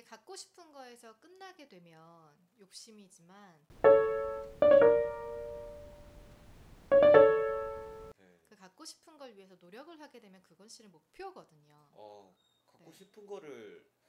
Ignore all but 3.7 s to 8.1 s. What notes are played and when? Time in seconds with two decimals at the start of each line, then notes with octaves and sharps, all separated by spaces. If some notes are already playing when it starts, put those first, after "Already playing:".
3.84 A4 C#5
4.62 D5
4.71 C#5
4.81 A#4 D5
6.92 C#5
7.03 D5
7.14 A4 C#5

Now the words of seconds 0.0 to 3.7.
갖고 싶은 거에서 끝나게 되면 욕심이지만